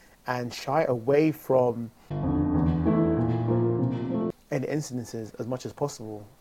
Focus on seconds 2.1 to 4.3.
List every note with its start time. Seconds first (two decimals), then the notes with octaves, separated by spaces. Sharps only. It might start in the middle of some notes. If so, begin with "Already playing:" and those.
Already playing: G1
2.23 F2 D3
2.54 E2
2.85 E3 A3 E4
3.17 A#2
3.48 F3 A#3 F4
3.78 C3
4.10 F3 A3